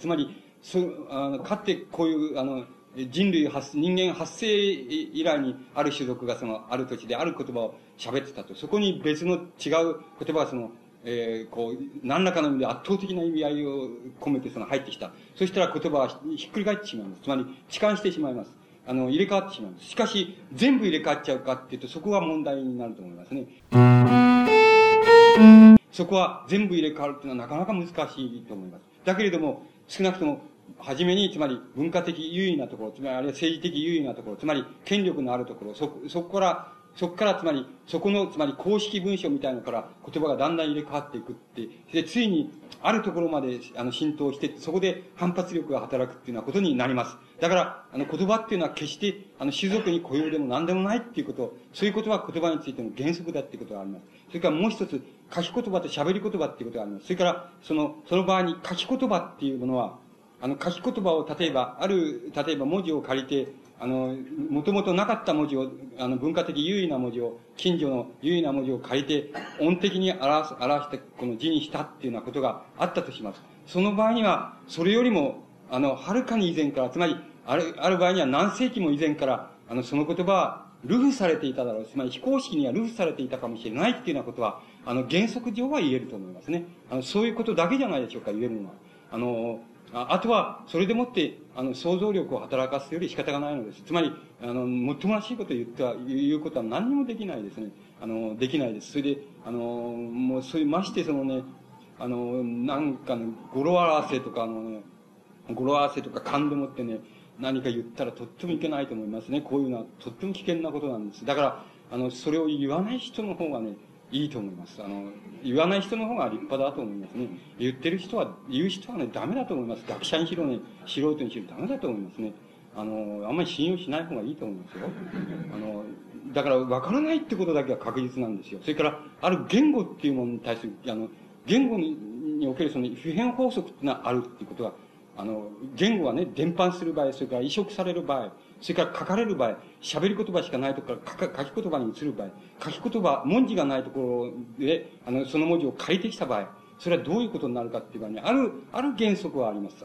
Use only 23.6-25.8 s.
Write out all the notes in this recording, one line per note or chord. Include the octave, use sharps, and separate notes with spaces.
B2
B3
A4
A#4
A3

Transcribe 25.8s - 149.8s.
そこは全部入れ替わるっていうのはなかなか難しいと思います。だけれども、少なくとも、はじめに、つまり文化的優位なところ、つまりあるいは政治的優位なところ、つまり権力のあるところ、そ、そこから、そこからつまり、そこの、つまり公式文書みたいなのから言葉がだんだん入れ替わっていくって、で、ついに、あるところまで、あの、浸透して、そこで反発力が働くっていうようなことになります。だから、あの、言葉っていうのは決して、あの、種族に固有でも何でもないっていうこと、そういうことは言葉についての原則だっていうことがあります。それからもう一つ、書き言葉と喋り言葉っていうことがあります。それから、その、その場合に書き言葉っていうものは、あの、書き言葉を、例えば、ある、例えば文字を借りて、あの、もともとなかった文字を、あの、文化的優位な文字を、近所の優位な文字を借りて、音的に表す、表して、この字にしたっていうようなことがあったとします。その場合には、それよりも、あの、はるかに以前から、つまり、ある、ある場合には何世紀も以前から、あの、その言葉は、ルフされていただろう。つまり非公式にはルフされていたかもしれないっていうようなことは、あの、原則上は言えると思いますね。あの、そういうことだけじゃないでしょうか、言えるのは。あの、ああとは、それでもって、あの、想像力を働かすより仕方がないのです。つまり、あの、もっともらしいことを言っては、言うことは何にもできないですね。あの、できないです。それで、あの、もう、そういう、ましてそのね、あの、なんかね、語呂合わせとか、あのね、語呂合わせとか勘でもってね、何か言ったらとってもいけないと思いますね。こういうのはとっても危険なことなんです。だから、あの、それを言わない人の方がね、いいと思います。あの、言わない人の方が立派だと思いますね。言ってる人は、言う人はね、ダメだと思います。学者にしろね、素人にしろダメだと思いますね。あの、あんまり信用しない方がいいと思いますよ。あの、だから分からないってことだけは確実なんですよ。それから、ある言語っていうものに対する、あの、言語におけるその普遍法則っていうのはあるっていうことが、あの、言語はね、伝播する場合、それから移植される場合、それから書かれる場合、喋り言葉しかないところから書き言葉に移る場合、書き言葉、文字がないところで、あの、その文字を借りてきた場合、それはどういうことになるかっていう場合に、ある、ある原則はあります。